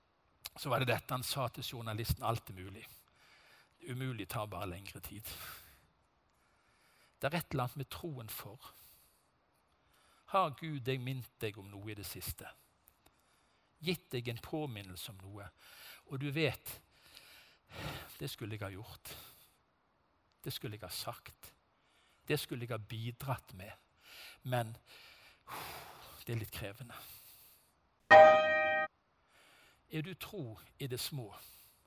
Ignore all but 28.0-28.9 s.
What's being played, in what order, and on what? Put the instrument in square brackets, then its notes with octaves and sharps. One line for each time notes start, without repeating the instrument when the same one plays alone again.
[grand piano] D#5 G5